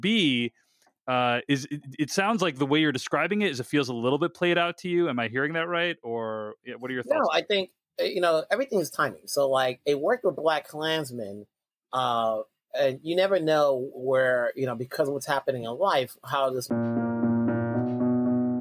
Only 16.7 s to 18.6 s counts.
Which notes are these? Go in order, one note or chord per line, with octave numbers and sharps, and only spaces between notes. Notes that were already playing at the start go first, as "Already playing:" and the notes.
A#2
A#3
A#2
A#2
B2
B2
B2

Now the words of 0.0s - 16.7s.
b uh, is it, it, sounds like the way you're describing it is it feels a little bit played out to you. Am I hearing that right, or yeah, what are your thoughts? No, I think uh, you know everything is timing. So like it worked with BlacKkKlansman, uh, and you never know where you know because of what's happening in life how this